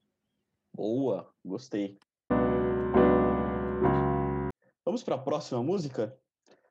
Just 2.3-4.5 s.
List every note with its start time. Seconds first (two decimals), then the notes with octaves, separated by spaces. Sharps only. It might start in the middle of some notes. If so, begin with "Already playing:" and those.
Already playing: C#2 B2 F#3 B3 D4
2.94 C#2 B2 F#3 B3 D4
3.81 C#2 C#3 F#3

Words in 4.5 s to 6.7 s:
Vamos para a próxima música?